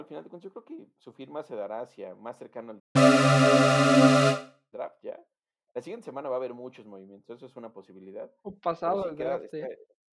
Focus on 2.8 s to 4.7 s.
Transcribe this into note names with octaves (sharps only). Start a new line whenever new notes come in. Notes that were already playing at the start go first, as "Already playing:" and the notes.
C#3 C4 D5 E5 D#6 F6